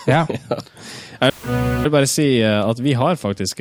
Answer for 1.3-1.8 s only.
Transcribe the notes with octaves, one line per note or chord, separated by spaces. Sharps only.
C#2 B2 F#3 B3